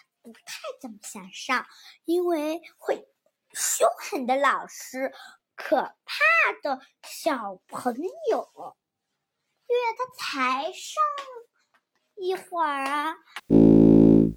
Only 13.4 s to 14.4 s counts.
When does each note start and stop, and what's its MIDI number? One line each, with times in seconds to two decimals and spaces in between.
13.50 14.25 33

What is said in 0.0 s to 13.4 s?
不太怎么想上，因为会凶狠的老师、可怕的小朋友。因为他才上一会儿啊，